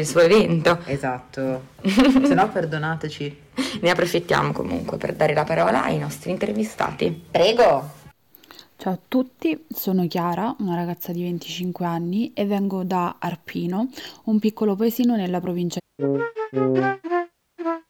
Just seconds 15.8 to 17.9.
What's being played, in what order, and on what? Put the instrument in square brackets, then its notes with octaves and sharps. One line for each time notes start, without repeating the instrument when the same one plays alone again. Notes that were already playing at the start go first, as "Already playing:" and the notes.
[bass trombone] C#3 [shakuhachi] A#4
[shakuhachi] A4
A#4
A4
[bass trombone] C3 [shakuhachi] G#4
[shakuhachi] F#4
G4
E4
F4
F4
E4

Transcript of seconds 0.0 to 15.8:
suo evento. Esatto. se no, perdonateci. Ne approfittiamo comunque per dare la parola ai nostri intervistati. Prego. Ciao a tutti, sono Chiara, una ragazza di 25 anni e vengo da Arpino, un piccolo paesino nella provincia